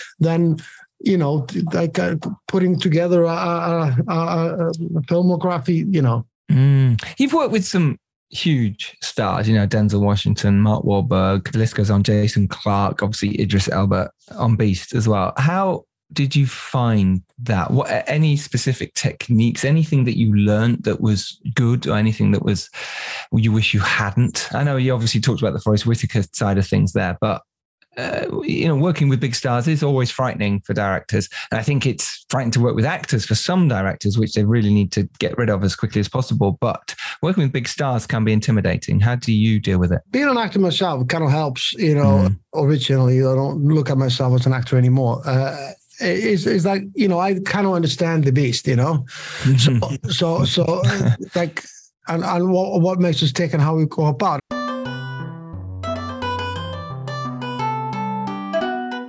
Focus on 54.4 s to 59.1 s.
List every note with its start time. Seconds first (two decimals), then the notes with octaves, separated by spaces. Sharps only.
54.51 B3 D5
54.68 C5
54.85 C3 B4
55.20 E3
55.53 F#2
55.83 B3 E5
55.96 D5
56.09 C5
56.22 F#2 B4
56.39 B4
56.56 E3 C5
56.73 D5
56.90 C3
57.08 D5
57.25 B3
57.42 B4
57.59 C3 A4
57.93 G3 A4
58.27 D4 G4
58.53 E4
58.61 B3 F#4
58.91 B4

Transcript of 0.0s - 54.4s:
than, you know, like uh, putting together a, a, a, a, filmography. You know, Mm. You've worked with some huge stars, you know, Denzel Washington, Mark Wahlberg, the list goes on, Jason Clarke, obviously Idris Elba on Beast as well. How did you find that? What any specific techniques, anything that you learned that was good or anything that was you wish you hadn't? I know you obviously talked about the Forrest Whitaker side of things there, but uh, you know, working with big stars is always frightening for directors. And I think it's frightening to work with actors for some directors, which they really need to get rid of as quickly as possible. But working with big stars can be intimidating. How do you deal with it? being an actor myself kind of helps. You know, originally I don't look at myself as an actor anymore. Uh, is is like you know I kind of understand the beast. You know, so so so like. And, and what, what makes us tick and how we go about.